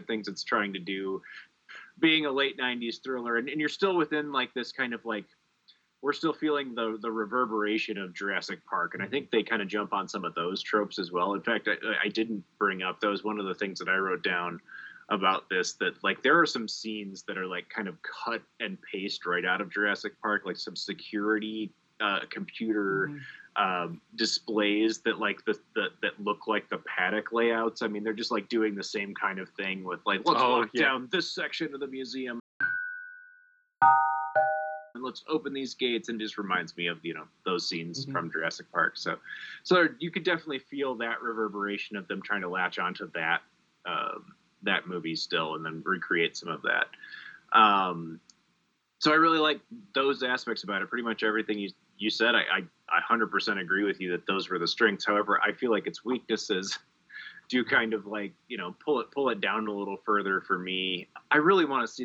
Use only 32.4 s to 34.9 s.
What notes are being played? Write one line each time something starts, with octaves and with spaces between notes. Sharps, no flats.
F#6 G6
G5 A#5 D#6 F#6
D#5 G5 F#6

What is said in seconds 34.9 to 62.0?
and let's open these gates, and just reminds me of you know those scenes Mhm. from Jurassic Park. So, so you could definitely feel that reverberation of them trying to latch onto that um, that movie still, and then recreate some of that. Um, so I really like those aspects about it. Pretty much everything you you said, I, I I 100% agree with you that those were the strengths. However, I feel like its weaknesses do kind of like you know pull it pull it down a little further for me. I really want to see